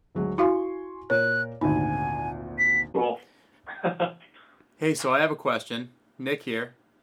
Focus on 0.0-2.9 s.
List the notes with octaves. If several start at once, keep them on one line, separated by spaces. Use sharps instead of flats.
D2 F#3 G#3
E4 F#4 F5 G#5 C6 C#6
A#2 A#4 C#5 F#6
G#1 D2 A#2 D#4 G#5
B6